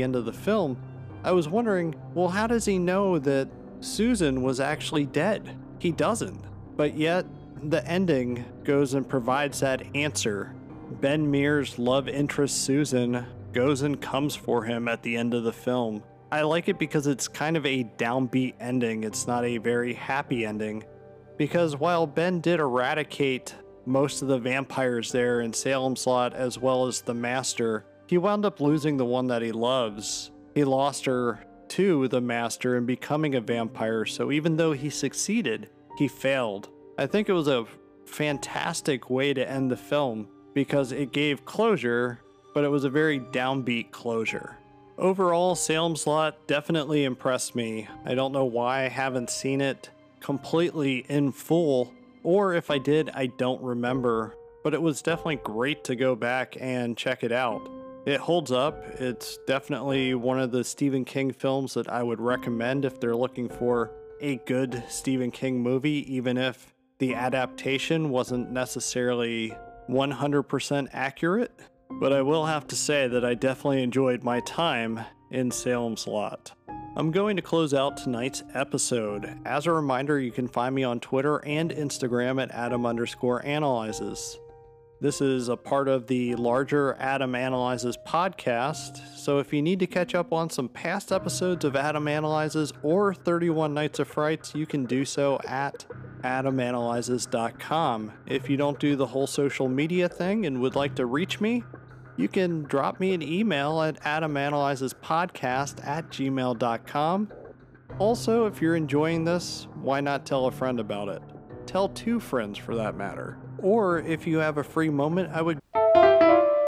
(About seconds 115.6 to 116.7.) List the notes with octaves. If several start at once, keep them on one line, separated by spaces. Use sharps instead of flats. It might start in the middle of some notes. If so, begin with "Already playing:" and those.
A4 E5
F4
G4
E4
F4 D5